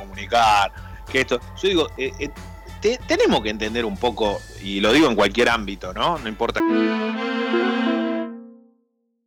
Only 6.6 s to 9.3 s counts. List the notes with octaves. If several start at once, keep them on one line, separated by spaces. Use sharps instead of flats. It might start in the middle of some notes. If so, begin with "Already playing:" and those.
Already playing: E4
A3 B3
A#3 C4
F4
F#4
E4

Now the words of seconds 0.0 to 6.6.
comunicar, que esto... Yo digo, eh, eh, tenemos que entender un poco, y lo digo en cualquier ámbito, ¿no? No importa